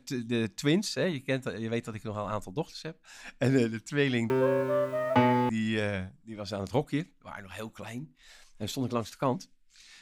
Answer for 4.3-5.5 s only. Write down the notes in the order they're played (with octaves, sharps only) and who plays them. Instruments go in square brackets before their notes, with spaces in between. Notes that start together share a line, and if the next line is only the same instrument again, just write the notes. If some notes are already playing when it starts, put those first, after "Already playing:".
Already playing: [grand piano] C3
[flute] C5
C#5
D5
D#5
E5
[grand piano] B2 [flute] D#5